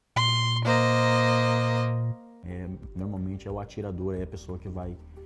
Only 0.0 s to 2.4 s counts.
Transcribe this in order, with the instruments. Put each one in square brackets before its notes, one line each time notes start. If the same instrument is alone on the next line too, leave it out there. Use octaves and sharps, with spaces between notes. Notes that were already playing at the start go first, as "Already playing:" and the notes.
[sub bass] A#2 [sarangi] C6
[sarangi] A#3 [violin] C5 D#5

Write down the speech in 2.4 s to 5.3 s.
É, normalmente é o atirador, é a pessoa que vai